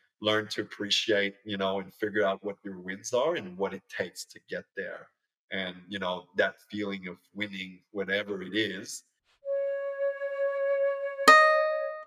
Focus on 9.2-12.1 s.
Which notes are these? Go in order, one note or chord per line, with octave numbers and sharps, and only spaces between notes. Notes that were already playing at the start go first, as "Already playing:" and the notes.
C#5
D#5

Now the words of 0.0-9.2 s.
learn to appreciate, you know, and figure out what your wins are and what it takes to get there. And, you know, that feeling of winning, whatever it is,